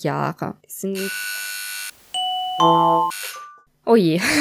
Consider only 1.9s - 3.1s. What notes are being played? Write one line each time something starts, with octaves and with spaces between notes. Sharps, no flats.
F#5 F#7
E3 A5 C6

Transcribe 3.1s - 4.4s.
Oh je,